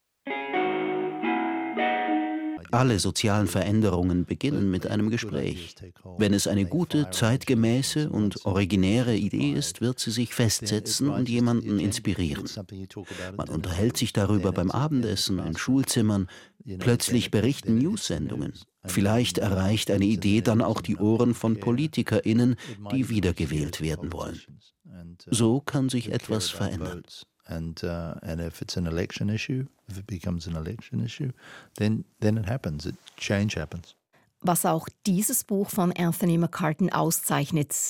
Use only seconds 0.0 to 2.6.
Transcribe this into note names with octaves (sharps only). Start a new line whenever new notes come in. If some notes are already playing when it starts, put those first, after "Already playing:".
C#4 G#4
G#2 D#3 F#4
A#3 E4 G#5
G#4 D#5 F#5
D#4